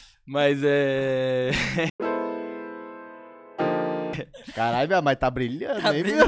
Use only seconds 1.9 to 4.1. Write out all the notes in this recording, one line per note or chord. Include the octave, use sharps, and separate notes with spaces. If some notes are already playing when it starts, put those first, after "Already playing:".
G#3 B3 E4 A4 C5
D3 F3 A#3 D#4 G4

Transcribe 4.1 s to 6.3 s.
Caralho, mas tá brilhando, Tá hein, brilhando?